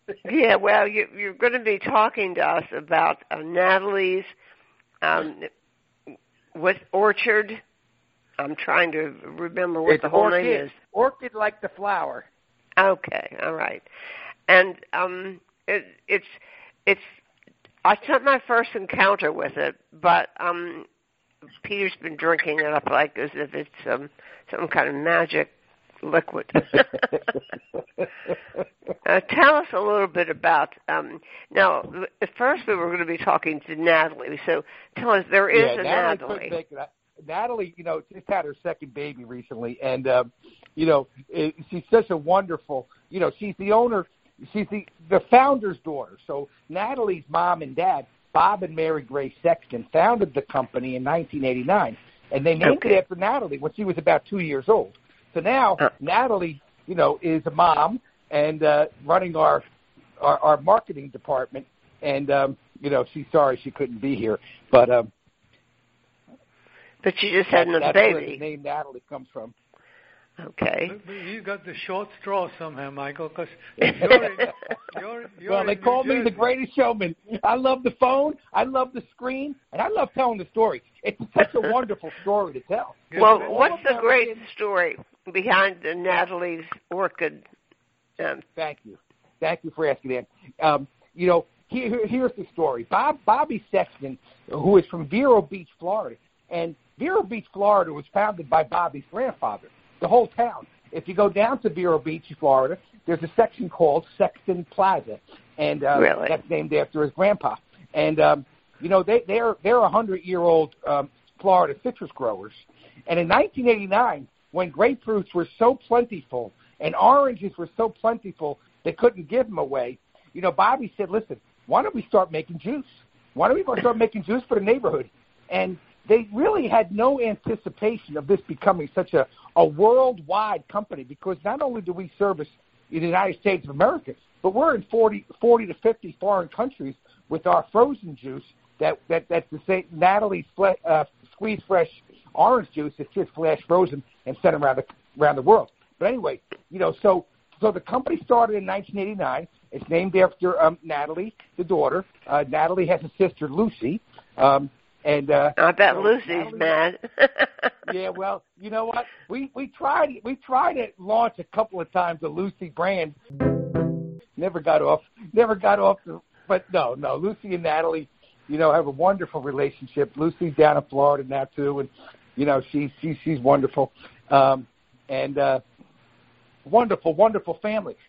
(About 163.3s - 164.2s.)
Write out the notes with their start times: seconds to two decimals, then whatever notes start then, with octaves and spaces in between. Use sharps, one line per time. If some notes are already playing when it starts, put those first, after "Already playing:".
Already playing: C#3
163.40 F2 C#3 E3 C4
163.74 C#2 C3 E3